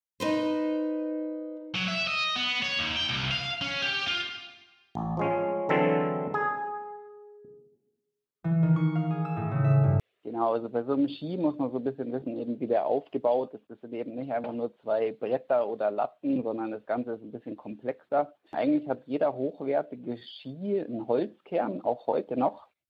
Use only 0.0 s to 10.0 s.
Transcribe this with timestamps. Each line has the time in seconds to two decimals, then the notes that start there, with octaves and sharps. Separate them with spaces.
0.20 D#4 B4 C5
1.75 F#3
1.88 E5
2.07 D#5
2.36 B3
2.63 C#5
2.79 D#2
2.96 G5
3.09 C2
3.31 F5
3.61 C#4
3.82 G4
4.08 F4
4.95 A1
5.17 F3 G#3 C#4
5.69 D3 E3 F#3 G#3 C4 A4
6.34 G#4
8.44 E3
8.63 D#3
8.76 C#6
8.95 F5
9.11 G#4
9.25 E6
9.37 A2
9.51 C#3
9.64 E5
9.84 G2